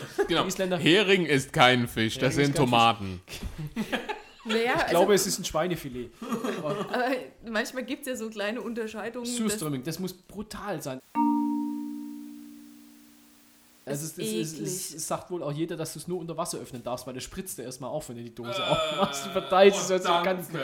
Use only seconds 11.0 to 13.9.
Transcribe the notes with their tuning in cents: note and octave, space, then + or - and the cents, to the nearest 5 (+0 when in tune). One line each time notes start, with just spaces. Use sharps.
A#3 +0 D4 +0 A#5 +0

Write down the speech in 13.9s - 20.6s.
Also es, ist es, es, es, es sagt wohl auch jeder, dass du es nur unter Wasser öffnen darfst, weil das spritzt dir erstmal auf, wenn du die Dose aufmachst. Du verteilst es also ganz danke.